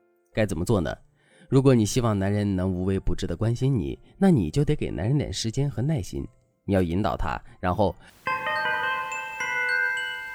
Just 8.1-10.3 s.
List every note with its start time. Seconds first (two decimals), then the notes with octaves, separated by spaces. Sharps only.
8.27 C5 A5
8.47 D#5
8.56 G6
8.65 B4
8.83 C5 G7
9.12 E7
9.40 B4 C7
9.69 G6
9.97 F#7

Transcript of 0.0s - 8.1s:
该怎么做呢？如果你希望男人能无微不至的关心你，那你就得给男人点时间和耐心。你要引导他，然后